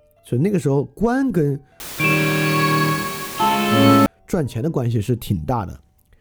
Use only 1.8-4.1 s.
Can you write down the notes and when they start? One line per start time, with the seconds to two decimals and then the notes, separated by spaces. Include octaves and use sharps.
2.00 D#3 G3 C#5 D7 E7
3.40 G#3 F4 A4 A5
3.69 A2 C#4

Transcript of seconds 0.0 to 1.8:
所以那个时候官跟